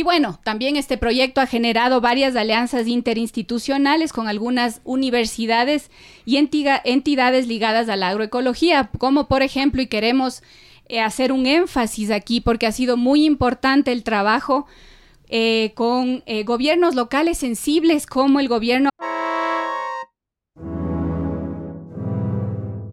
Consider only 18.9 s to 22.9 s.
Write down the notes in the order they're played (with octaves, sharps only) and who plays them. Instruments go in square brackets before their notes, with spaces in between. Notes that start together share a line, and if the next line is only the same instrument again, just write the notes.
[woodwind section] G#3 C#5 C#6 [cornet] E4 [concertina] C5 A#5
[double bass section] E2 G2 E3 F#3 G#3 C#4
F2 G#2 B2 E3 G3